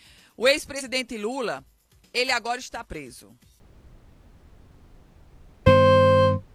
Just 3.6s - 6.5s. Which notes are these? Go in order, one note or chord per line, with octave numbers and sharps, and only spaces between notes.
G2 D#3 B3 C5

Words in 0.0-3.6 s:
O ex-presidente Lula, ele agora está preso.